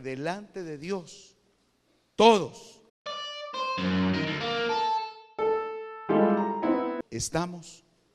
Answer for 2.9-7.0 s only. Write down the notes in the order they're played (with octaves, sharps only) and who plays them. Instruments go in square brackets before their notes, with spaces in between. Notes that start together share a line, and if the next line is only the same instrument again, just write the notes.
[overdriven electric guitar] D5
C5
F#2
D#3
D2
A#3
A4
[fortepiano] A4
G3 G#3 E4 F4 G4 A4
A#5
B3 C4 E4